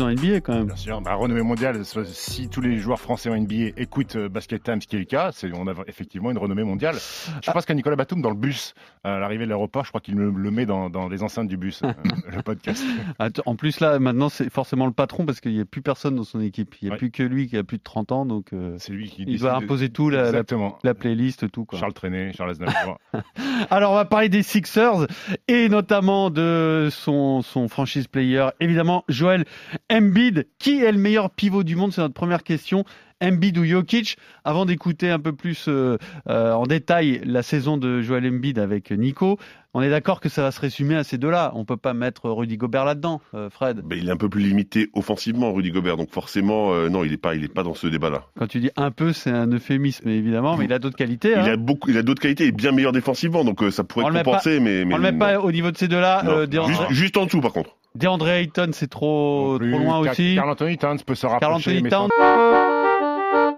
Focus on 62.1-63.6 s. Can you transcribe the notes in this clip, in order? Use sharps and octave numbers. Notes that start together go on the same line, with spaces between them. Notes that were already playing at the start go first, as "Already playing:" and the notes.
Already playing: A#4
D4 F#4
A#3
D4 F#4
D4
G4
D4
G4
D4 A#4